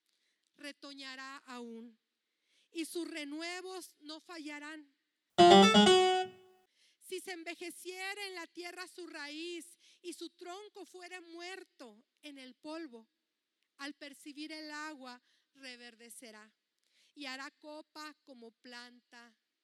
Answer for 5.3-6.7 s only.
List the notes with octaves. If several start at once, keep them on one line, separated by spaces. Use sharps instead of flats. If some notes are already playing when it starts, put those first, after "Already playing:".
F3
G3
A4
G#3
F#4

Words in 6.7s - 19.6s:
Si se envejeciera en la tierra su raíz y su tronco fuera muerto en el polvo, al percibir el agua reverdecerá y hará copa como planta